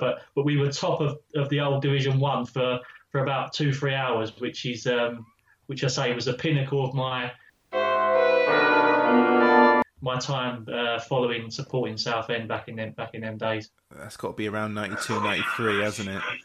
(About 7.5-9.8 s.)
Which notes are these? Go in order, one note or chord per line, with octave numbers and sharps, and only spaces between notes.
G#2 F#4 C5 E5
B4
B2 D#3 A3 D4 A#4
B2 A#3 B3 F4
D5 A5 B5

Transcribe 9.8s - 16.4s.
my time uh, following supporting Southend back in them back in them days. That's got to be around 92, 93, hasn't it?